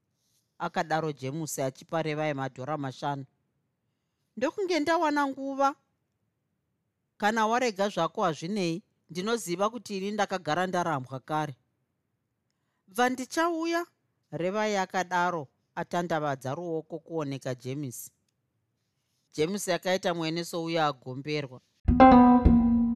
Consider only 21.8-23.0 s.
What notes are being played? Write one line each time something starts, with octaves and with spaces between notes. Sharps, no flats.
B3
C4
B3
A#3